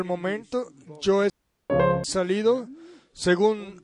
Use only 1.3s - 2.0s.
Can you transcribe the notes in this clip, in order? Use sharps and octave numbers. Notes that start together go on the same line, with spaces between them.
C#2 C#3 F3 C#5
C5